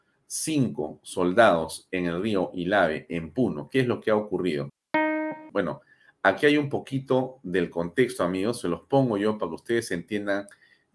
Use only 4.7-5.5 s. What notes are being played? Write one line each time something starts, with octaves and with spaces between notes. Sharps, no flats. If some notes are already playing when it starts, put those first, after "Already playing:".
D#4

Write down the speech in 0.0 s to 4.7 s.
cinco soldados en el río Ilave, en Puno, qué es lo que ha ocurrido.